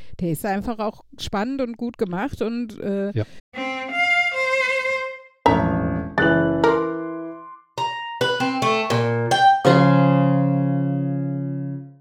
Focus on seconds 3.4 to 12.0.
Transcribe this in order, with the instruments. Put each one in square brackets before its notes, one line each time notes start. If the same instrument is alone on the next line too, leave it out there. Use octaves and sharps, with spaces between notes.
[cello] C4
F5
C5
[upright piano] E1 A1 F2 [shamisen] E5 A#5
[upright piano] F#1 F#7 [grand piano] E3 F#6 A6 [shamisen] G#3
[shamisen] A#4 [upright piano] C6 D6
[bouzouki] A#5
B4
C4
A3
A#2
G5
[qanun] C#3 F3 F4 G#4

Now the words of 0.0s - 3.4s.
Der ist einfach auch spannend und gut gemacht und äh, ja.